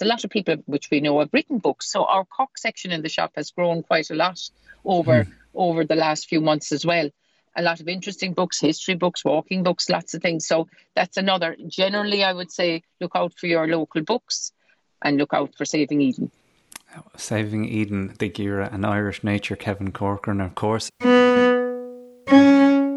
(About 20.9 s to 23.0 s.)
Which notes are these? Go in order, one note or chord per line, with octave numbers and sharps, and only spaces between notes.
B3
C#4